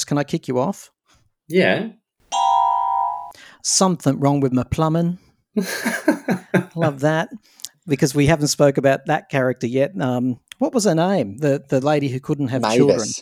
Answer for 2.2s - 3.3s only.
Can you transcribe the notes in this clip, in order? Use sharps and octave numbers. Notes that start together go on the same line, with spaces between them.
F5 G5 G#5 A#5 B5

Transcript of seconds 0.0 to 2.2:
Can I kick you off? yeah.